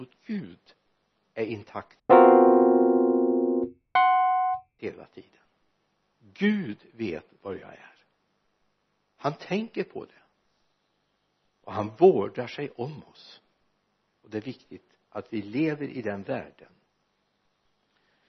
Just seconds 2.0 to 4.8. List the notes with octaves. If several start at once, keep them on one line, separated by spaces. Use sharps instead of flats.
B3 C4 F4 F#4 A#4
F#5 C6